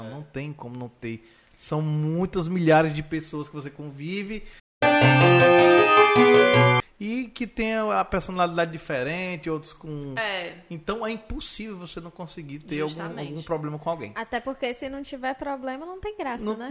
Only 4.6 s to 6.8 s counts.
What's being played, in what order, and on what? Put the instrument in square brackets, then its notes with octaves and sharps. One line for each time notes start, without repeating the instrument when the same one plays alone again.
[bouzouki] D4 [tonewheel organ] G5 A5
[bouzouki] C3
F3
F3
D#4
G#4
[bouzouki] G#4 [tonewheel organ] C6 D6
[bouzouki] B3
F#3
B2